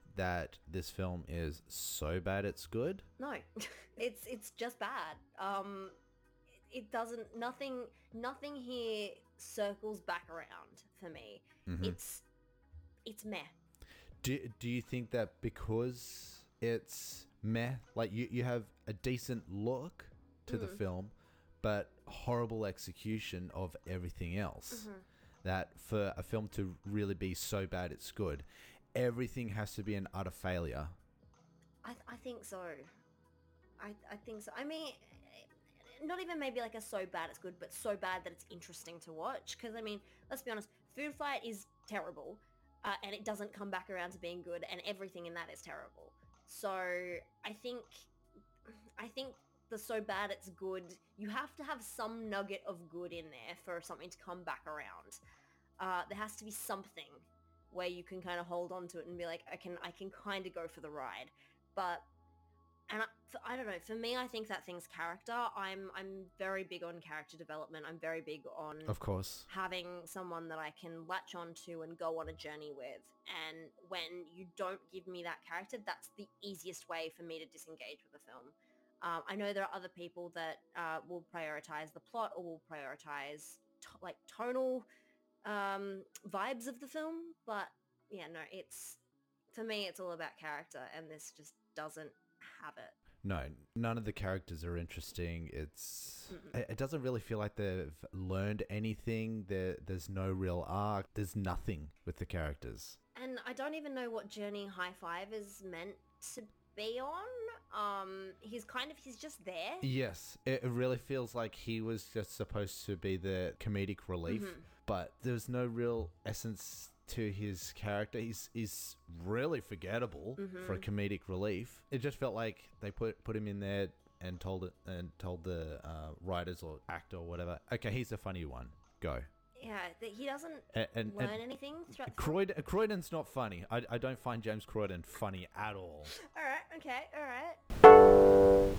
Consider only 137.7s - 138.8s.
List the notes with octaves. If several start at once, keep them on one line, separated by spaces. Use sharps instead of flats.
G2 A4 F#5 C#6